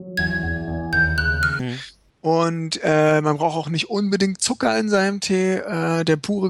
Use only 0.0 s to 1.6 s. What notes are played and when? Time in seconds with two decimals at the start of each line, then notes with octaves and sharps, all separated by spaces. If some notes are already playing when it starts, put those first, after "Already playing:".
Already playing: F#3
0.17 E2 G#6
0.43 E2
0.68 E2
0.92 D#2 G6
1.18 C#3 F#6
1.43 F6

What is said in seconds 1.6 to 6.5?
Mhm. Und äh, man braucht auch nicht unbedingt Zucker in seinem Tee. Äh, der pure